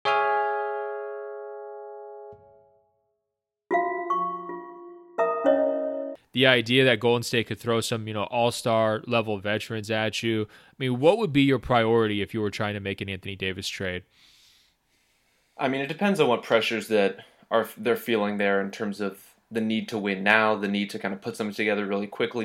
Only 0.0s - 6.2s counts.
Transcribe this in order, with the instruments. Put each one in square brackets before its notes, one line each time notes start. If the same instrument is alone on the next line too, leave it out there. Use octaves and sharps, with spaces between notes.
[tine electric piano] G#4 C#5 E5 G#5 F6
[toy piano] F4 F#4 F5
C#6
F4
A#4 E5 A#5 D#6
C#4 E4 C#5 D#5